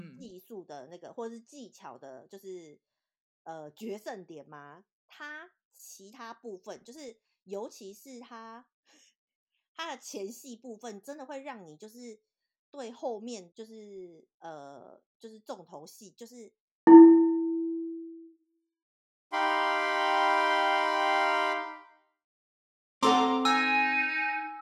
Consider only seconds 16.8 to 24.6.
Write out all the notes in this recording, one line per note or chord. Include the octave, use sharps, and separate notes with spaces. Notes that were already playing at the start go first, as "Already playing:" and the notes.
E4
D#4 G4 F5 G5 B5 C6
C4 A4 F#5 A#5 C6 D6
D#4 G#5 E6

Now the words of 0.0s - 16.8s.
技术的那个，嗯、或者是技巧的，就是呃决胜点吗？他其他部分，就是尤其是他他的前戏部分，真的会让你就是对后面就是呃就是重头戏，就是